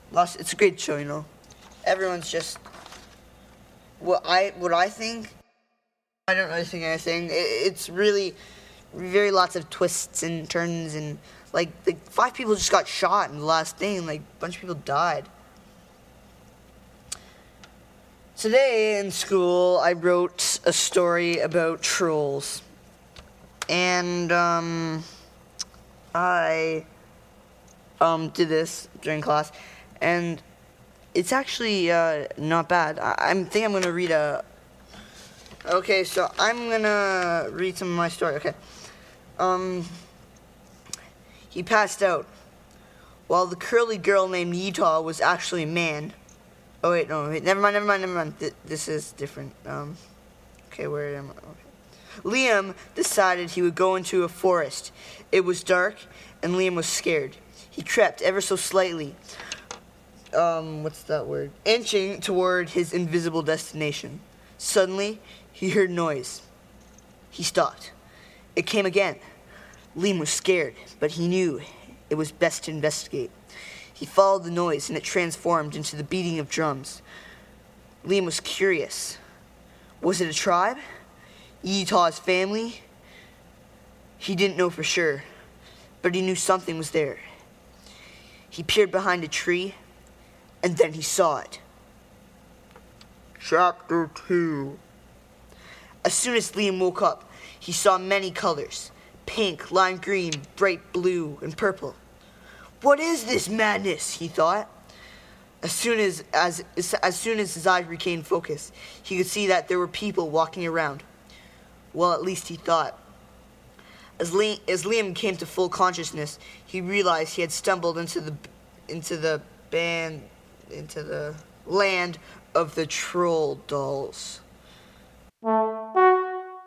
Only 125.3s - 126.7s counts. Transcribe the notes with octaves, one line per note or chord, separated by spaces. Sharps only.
A3
F#4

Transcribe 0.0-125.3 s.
Lost, it's a great show, you know. Everyone's just what I what I think. I don't really think anything. It, it's really very lots of twists and turns and like the five people just got shot in the last thing. Like a bunch of people died. Today in school, I wrote a story about trolls, and um, I um, did this during class, and it's actually uh, not bad. I, I think I'm gonna read a. Okay, so I'm gonna read some of my story. Okay, um, he passed out while the curly girl named Utah was actually a man. Oh wait, no, wait, never mind, never mind, never mind. Th- this is different. Um, okay, where am I? Okay. Liam decided he would go into a forest. It was dark, and Liam was scared. He crept ever so slightly. Um, what's that word? Inching toward his invisible destination. Suddenly, he heard noise. He stopped. It came again. Liam was scared, but he knew it was best to investigate. He followed the noise, and it transformed into the beating of drums. Liam was curious. Was it a tribe? Utah's family? He didn't know for sure, but he knew something was there. He peered behind a tree, and then he saw it. Chapter 2 As soon as Liam woke up, he saw many colors pink, lime green, bright blue, and purple. What is this madness? he thought. As soon as, as, as soon as his eyes regained focus, he could see that there were people walking around. Well, at least he thought. As, Liam, as Liam came to full consciousness, he realized he had stumbled into the into the band into the land of the troll dolls.